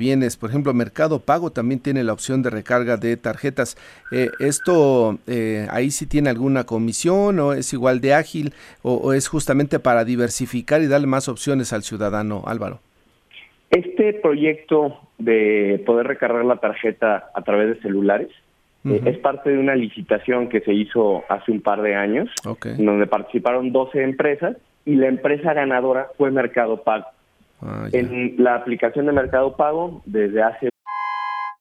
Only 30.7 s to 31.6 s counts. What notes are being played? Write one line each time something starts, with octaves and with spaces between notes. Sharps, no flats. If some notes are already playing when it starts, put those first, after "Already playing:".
G#5 B5 C6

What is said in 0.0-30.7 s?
bienes. Por ejemplo, Mercado Pago también tiene la opción de recarga de tarjetas. Eh, ¿Esto eh, ahí sí tiene alguna comisión o es igual de ágil o es justamente para diversificar y darle más opciones al ciudadano, Álvaro? Este proyecto de poder recargar la tarjeta a través de celulares eh, es parte de una licitación que se hizo hace un par de años, donde participaron 12 empresas y la empresa ganadora fue Mercado Pago. Ah, en la aplicación de Mercado Pago, desde hace